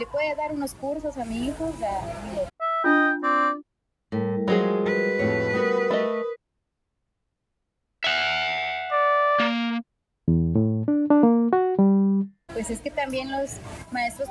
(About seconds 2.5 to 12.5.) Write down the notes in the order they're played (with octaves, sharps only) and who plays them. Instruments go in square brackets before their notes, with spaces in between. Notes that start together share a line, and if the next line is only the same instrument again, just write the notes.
[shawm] E5
[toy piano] D4 F4 [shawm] D#5 [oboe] G5
[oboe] C4 [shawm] D5
[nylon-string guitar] A2 [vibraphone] G3 A#4
[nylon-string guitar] F3 [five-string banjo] F#3 G#3 G#4
[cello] B4
[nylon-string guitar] F2 A2 C#5
[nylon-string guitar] G3 B3 F#4 [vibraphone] A#4 D#6
[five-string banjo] A3 D#5
[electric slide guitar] E5 F#5
[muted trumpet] D5
[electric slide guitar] A#3
[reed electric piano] E2
A2
D4
D4
A#3
F#4
G3